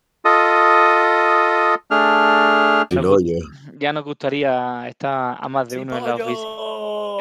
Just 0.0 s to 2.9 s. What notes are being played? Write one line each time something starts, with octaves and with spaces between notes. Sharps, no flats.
F4 A4 D#5 D#6
A3 D4 G#4 F6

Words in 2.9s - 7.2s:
nos, ya nos gustaría estar a más de uno en la, ofici-